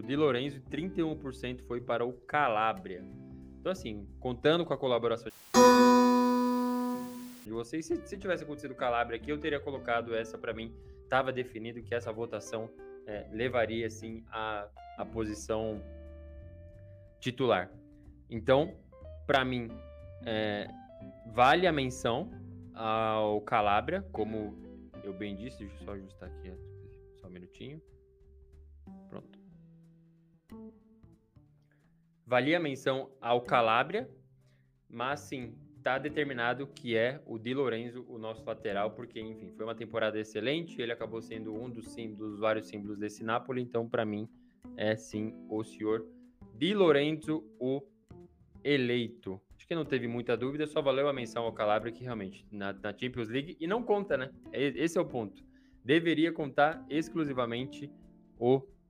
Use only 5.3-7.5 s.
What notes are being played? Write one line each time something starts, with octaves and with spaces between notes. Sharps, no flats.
B3 F#4